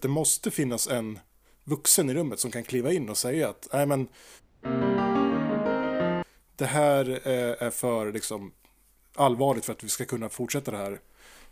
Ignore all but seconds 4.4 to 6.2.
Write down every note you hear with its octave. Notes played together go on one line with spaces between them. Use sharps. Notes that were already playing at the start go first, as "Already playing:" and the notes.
C3 A#3
G3
G4
C#4
D#3
G#3
C4 A#4
D#4
F3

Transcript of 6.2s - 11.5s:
det här är för liksom allvarligt för att vi ska kunna fortsätta det här